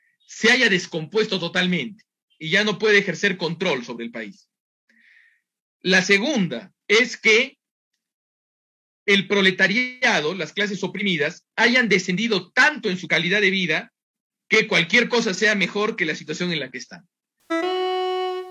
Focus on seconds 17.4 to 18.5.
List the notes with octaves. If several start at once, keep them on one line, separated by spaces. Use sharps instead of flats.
E4
F#4